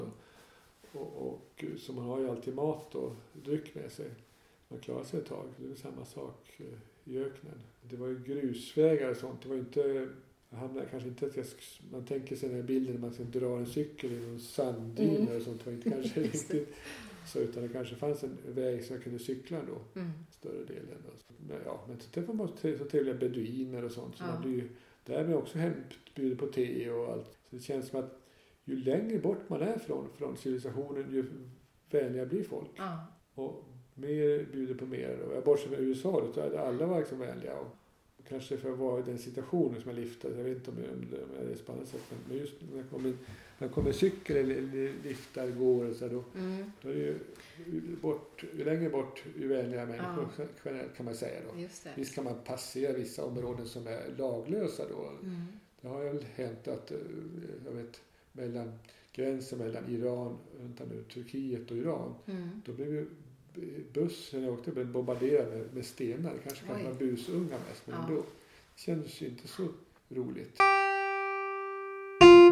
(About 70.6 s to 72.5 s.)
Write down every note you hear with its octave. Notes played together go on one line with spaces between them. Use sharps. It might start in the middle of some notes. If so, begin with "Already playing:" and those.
Already playing: G4
F4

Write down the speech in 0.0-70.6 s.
Och, och, och, så man har ju alltid mat och dryck med sig. Man klarar sig ett tag. Det är samma sak eh, i öknen. Det var ju grusvägar och sånt. Det var ju inte hamnar kanske inte att jag, man tänker sig den här bilden när man ska dra en cykel i någon sanddyner Mm. och sånt. Var inte kanske riktigt så utan det kanske fanns en väg som jag kunde cykla då Mm. större delen. Men, ja, men så träffade man så trevliga beduiner och sånt. Så Ja. man blir ju därmed också hembjuden på te och allt. Så det känns som att ju längre bort man är från, från civilisationen ju vänligare blir folk. Ja. Och mer bjuder på mer. Och jag bortser från USA då, hade alla varit liksom vänliga. Och kanske för att vara i den situationen som jag liftade. Jag vet inte om jag, är det på annat sätt. Men- just när det kommer, när det kommer cykel eller, liftar går och så då, Mm. då är det ju ju bort, ju längre bort ju vänligare människor generellt kan man säga då. Visst kan man passera vissa områden som är laglösa då. Mm. Det har ju hänt att, eh, jag vet, mellan gränsen mellan Iran, vänta nu, Turkiet och Iran. Mm. Då blev ju bussen jag åkte blev bombarderad med, med stenar. Kanske kan Oj. vara busunga mest, men Ja. ändå. Det kändes ju inte så roligt.